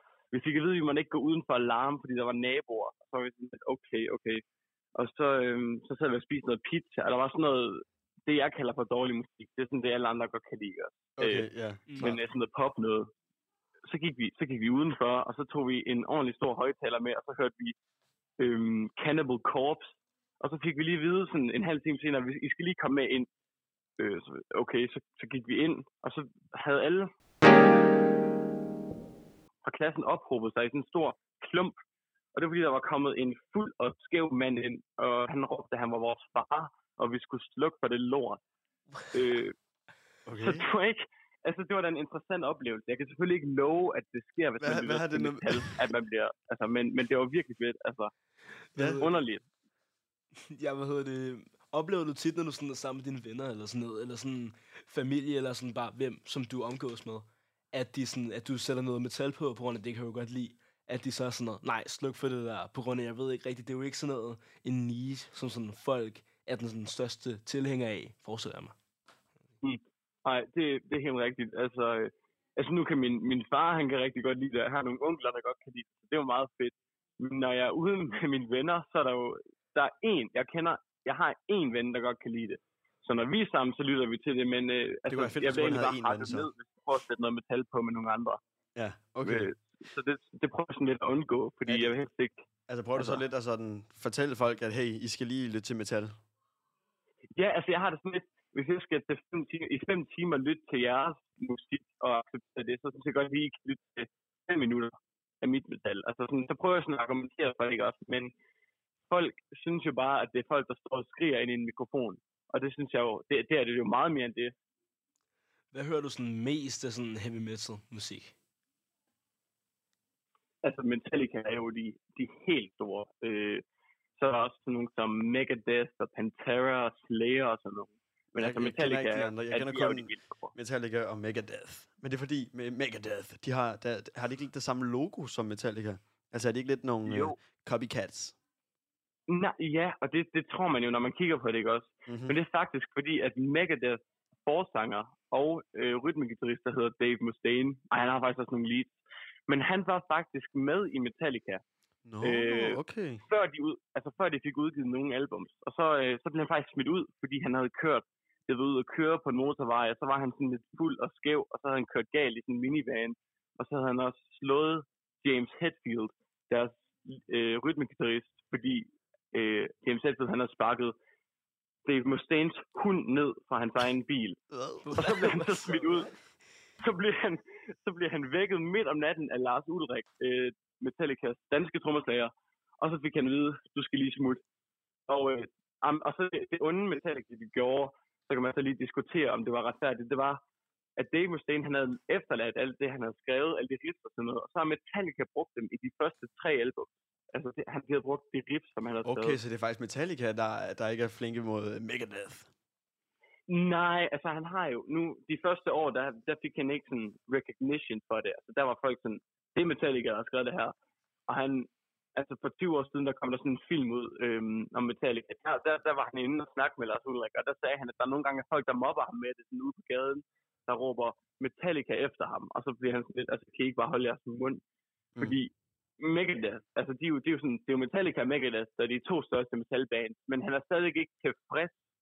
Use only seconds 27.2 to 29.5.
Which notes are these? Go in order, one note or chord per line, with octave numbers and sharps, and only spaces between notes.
D#3 G3 G#3 A#3 C#4 G4